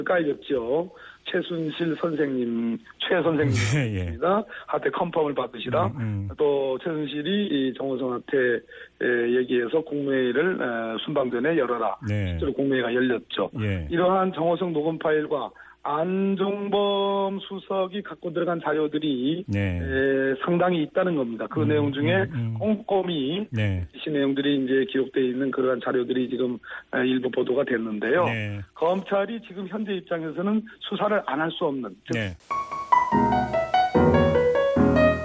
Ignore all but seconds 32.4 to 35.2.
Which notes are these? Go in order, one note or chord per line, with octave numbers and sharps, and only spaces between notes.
C#6
C#6
B5
C#2 B2 G#3 A#5
F#5
E5
F#5
F#1 E2 D#3 F#3 B4
C#5
B4
C#5
E2 B2 G#3 C#4
D#5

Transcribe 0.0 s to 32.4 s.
깔렸죠. 최순실 선생님, 최 예, 예. 선생님입니다. 한테 컨펌을 받으시라. 음, 음. 또 최순실이 이 정호성한테 에, 얘기해서 국무회의를 에, 순방전에 열어라. 네. 실제로 국무회의가 열렸죠. 예. 이러한 정호성 녹음 파일과 안종범 수석이 갖고 들어간 자료들이 네. 에, 상당히 있다는 겁니다. 그 음, 내용 중에 음, 음. 꼼꼼히 네. 시 내용들이 이제 기록되어 있는 그러한 자료들이 지금 에, 일부 보도가 됐는데요. 네. 검찰이 지금 현재 입장에서는 수사를 안 할 수 없는, 즉 네.